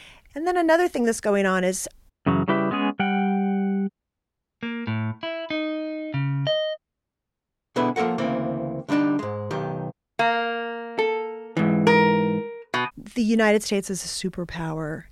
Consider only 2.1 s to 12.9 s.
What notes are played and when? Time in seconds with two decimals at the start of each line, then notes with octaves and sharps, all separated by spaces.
2.26 F#2 C#3 E3 F#3
2.48 C#3 G3 E4 G4 B4 E5
2.71 G#3 B3 C#4 G#4
2.99 G3 F#5 G5
4.63 A#3
4.87 A2
5.23 E4
5.50 D#4
6.14 C#3
6.47 D#5
7.76 B2 D3 B3 E4 G#4 B4
7.96 F3 A#3 A4 A#4 F#5
8.18 D2 C#3 E3 A#3 C4
8.89 D3 G3 C4 D4 D#4
9.19 G#2 G#3
9.51 B1 D#3 G4
10.19 A#3
10.99 A4
11.57 G#2 E3
11.87 A#4
12.74 B2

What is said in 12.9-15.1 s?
the United States is a superpower.